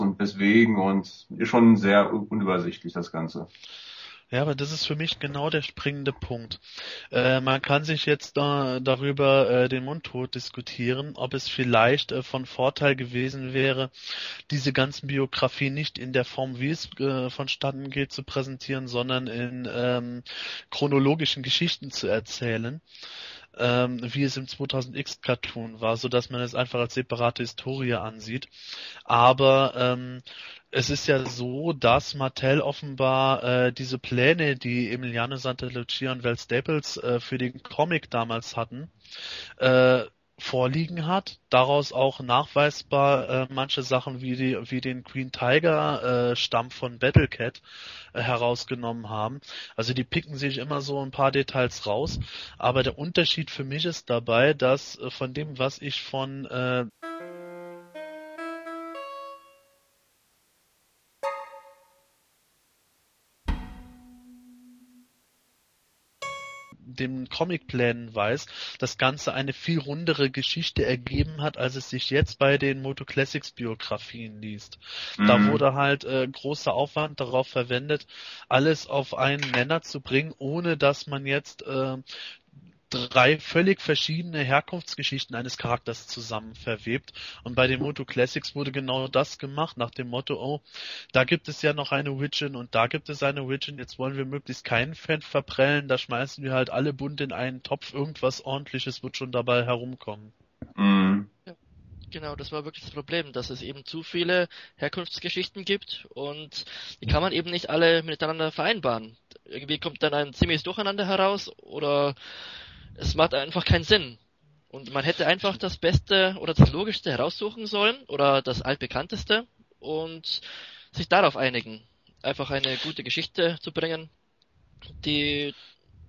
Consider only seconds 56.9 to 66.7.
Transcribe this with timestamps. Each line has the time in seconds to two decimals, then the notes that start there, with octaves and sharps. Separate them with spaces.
57.03 E4
57.20 F3
57.95 D#4
58.38 E4
58.66 E4
58.95 C#5
61.23 C#5 A5 A#5 D#6 C7
63.48 B3
66.22 C#5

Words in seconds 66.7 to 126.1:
den Comicplänen weiß, das Ganze eine viel rundere Geschichte ergeben hat, als es sich jetzt bei den Moto Classics Biografien liest. Mhm. Da wurde halt äh, großer Aufwand darauf verwendet, alles auf einen Nenner zu bringen, ohne dass man jetzt äh, drei völlig verschiedene Herkunftsgeschichten eines Charakters zusammen verwebt. Und bei den Moto Classics wurde genau das gemacht, nach dem Motto, oh, da gibt es ja noch eine Widget und da gibt es eine Widget, jetzt wollen wir möglichst keinen Fan verprellen, da schmeißen wir halt alle bunt in einen Topf, irgendwas ordentliches wird schon dabei herumkommen. Mhm. Ja. Genau, das war wirklich das Problem, dass es eben zu viele Herkunftsgeschichten gibt und die kann man eben nicht alle miteinander vereinbaren. Irgendwie kommt dann ein ziemliches Durcheinander heraus oder es macht einfach keinen Sinn. Und man hätte einfach das Beste oder das Logischste heraussuchen sollen oder das altbekannteste und sich darauf einigen. Einfach eine gute Geschichte zu bringen, die